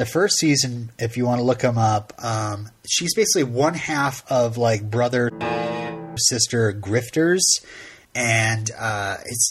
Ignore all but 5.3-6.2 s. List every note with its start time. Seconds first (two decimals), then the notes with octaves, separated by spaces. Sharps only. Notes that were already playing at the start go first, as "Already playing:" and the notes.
Already playing: F1 F2 E3 A3
5.41 F1 F2 A#2 E3 A3